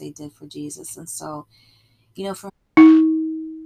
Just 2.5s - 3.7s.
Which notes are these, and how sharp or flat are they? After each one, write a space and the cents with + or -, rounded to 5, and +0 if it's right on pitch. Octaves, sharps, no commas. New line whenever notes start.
D#4 +40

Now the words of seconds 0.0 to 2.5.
they did for Jesus. And so, you know, for